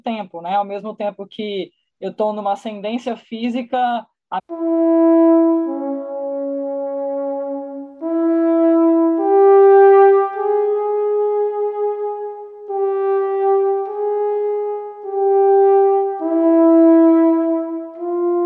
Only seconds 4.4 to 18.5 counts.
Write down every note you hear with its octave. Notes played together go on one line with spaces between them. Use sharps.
E4
C#4
E4
G4
G#4
G4
G#4
G4
E4
F4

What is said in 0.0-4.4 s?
tempo, né? Ao mesmo tempo que eu estou numa ascendência física, a